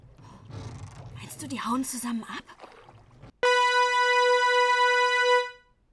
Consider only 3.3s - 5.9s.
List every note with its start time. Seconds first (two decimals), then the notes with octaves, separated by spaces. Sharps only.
3.43 B4 B5